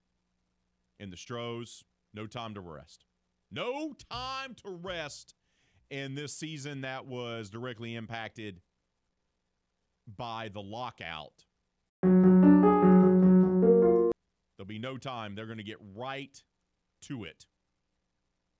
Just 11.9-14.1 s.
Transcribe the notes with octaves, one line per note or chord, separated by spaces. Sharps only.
F#3
F#3
D4
G#4
F#3
F#3
F#3
F#3
A#3
F4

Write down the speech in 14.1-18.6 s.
There'll be no time. They're going to get right to it.